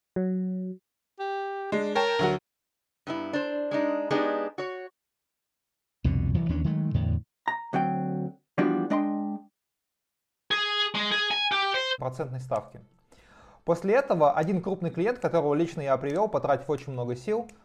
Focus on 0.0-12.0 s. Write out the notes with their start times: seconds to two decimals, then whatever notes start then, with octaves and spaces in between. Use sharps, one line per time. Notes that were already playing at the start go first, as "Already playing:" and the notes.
0.16 F#3
1.19 G4
1.72 G#3 D4
1.95 A#4 C#5 G5 A5
2.19 D2 F#3 F#4
3.07 G2 B3 E4
3.33 D4 C5
3.71 G#3 D4 D#4
4.11 G#3 B3 D4 D#4 G4 G#4
4.58 F#4 C#5
6.04 C2 F2 B2 D3
6.34 C2 E3 F#3
6.49 D#2 E3 C#4 D4
6.64 D#3 F#3 G#3 A3
6.94 E2 A2 D3
7.48 A#5
7.73 D2 F#3 C4 G5
8.58 E3 F3 G3 B3 D4 F#4
8.90 G#3 D4 D#5 G5 A#5 C6
10.51 G#4
10.95 G#3
11.12 G#4
11.31 G#5
11.52 G4
11.74 C5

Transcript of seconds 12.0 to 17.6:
процентной ставке. После этого один крупный клиент, которого лично я привел, потратив очень много сил,